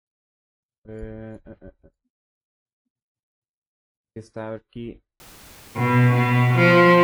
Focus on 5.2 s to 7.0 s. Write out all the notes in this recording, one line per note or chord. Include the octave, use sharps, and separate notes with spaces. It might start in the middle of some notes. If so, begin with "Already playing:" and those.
B2
B2
F3